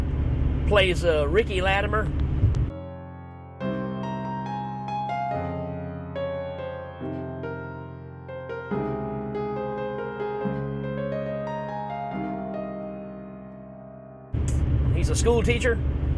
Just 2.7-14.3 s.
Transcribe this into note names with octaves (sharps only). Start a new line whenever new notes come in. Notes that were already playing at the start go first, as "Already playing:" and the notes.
Already playing: F2 C3 D#3 C#5
C2 C3 D#3 C5
A#5
A#5
G#5
G#5
F5
F2 C#3 D#5
C#5
C5
F2 C3 D#3
A#4
C5
A#4
C#2 C3 D#3 G#4
G#4
C5
C5
A#4
G#4
C#2 C#3 C5
C5
C#5
D#5
D#5
A#5
G#5
F5
C2 C3 D#3 F5
D#5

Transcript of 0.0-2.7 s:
plays uh, Ricky Latimer.